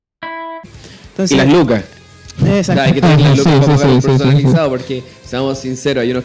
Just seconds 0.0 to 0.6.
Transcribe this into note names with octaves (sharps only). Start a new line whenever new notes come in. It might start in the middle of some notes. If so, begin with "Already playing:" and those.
E4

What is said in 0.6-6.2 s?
Y Entonces, las lucas. Exacto. Hay que tener las lucas sí, para sí, sí, personalizado porque, seamos sinceros, hay unos